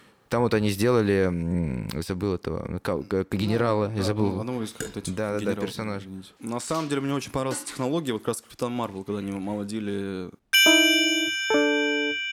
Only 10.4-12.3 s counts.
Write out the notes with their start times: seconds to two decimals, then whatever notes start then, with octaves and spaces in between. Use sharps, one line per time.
10.53 G6 D7 F#7
10.66 D#4 E4
11.50 D4 A4